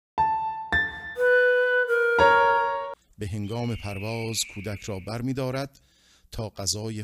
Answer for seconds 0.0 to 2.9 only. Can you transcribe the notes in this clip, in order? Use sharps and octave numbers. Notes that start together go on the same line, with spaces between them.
A5
A6
B4
A#4
C#5 A#5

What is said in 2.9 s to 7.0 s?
به هنگام پرواز کودک را بر می دارد تا غذای